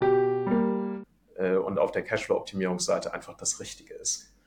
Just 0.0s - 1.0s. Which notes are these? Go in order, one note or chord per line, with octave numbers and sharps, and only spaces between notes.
B2 G4
G3 A#3